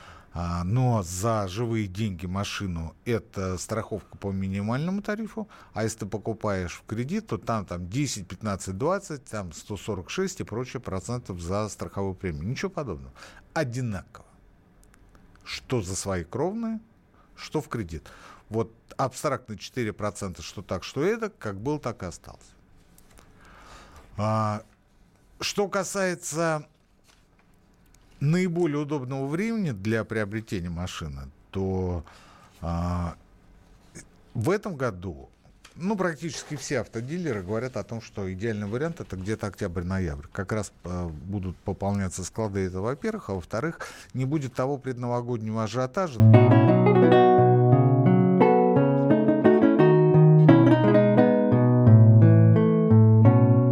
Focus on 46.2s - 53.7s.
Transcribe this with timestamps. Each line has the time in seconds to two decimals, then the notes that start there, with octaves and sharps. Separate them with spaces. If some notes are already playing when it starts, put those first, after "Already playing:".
Already playing: A2
46.34 B2 D#4 F#4
46.51 C#4 E4
46.68 F#3 D#4
46.86 G#4
46.95 F#4
47.02 B3 E4
47.12 D#4 F#4
47.38 B2
47.72 C#3
48.06 F#3
48.41 B3 F#4 A4
48.76 C#3 C#4
49.10 A3 D#4
49.28 D#4
49.44 A3 D#4 F#4
49.62 C#4 E4
49.79 D#3 D#4 F#4
50.14 D#3
50.49 B2 C#4 E4
50.66 C#4
50.71 D#4
50.84 G#3 E4
50.94 D#4
51.17 B3 D#4
51.52 B2
51.87 A2
52.22 E3
52.56 A3
52.90 A2
53.25 B2 C#4